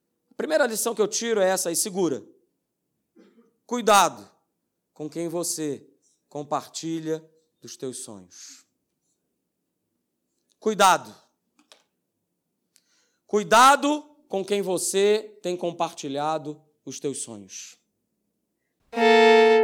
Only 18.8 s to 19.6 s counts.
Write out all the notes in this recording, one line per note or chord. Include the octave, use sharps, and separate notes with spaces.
A#3 A4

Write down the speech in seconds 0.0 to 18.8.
A primeira lição que eu tiro é essa aí, segura. Cuidado com quem você compartilha dos teus sonhos. Cuidado. Cuidado com quem você tem compartilhado os teus sonhos.